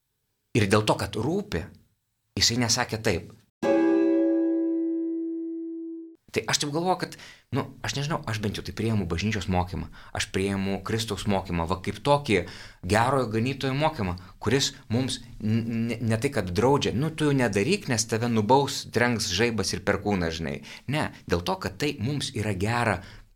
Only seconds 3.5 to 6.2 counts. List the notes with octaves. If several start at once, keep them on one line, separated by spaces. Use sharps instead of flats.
E4 G4 G#4 B4 C#5